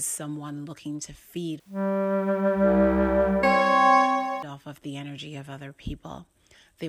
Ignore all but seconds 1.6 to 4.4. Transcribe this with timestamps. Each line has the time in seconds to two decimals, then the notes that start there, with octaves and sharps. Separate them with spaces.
1.69 G3
2.58 C2
3.43 C4 C#5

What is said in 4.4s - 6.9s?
off of the energy of other people. They